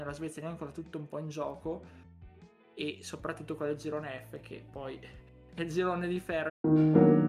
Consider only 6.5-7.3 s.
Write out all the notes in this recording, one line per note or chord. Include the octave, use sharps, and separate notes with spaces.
D#3
F#3 A#3 D4